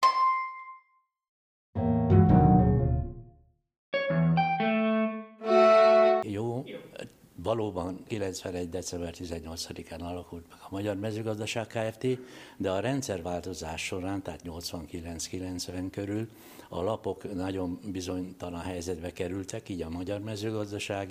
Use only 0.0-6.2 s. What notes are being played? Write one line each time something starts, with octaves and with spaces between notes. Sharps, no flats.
C6
E2 A2 A#3
G2 E3 G#3 F4 F#4
D1 D#2 B2 D3 D#3 F#3
C#3
F4
C#5
E2
G5
A3
A3 F#4 E5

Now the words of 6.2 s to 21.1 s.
jó? jó. Valóban 91. december 18-án alakult meg a Magyar Mezőgazdaság Kft., de a rendszerváltozás során, tehát 89-90 körül a lapok nagyon bizonytalan helyzetbe kerültek, így a Magyar Mezőgazdaság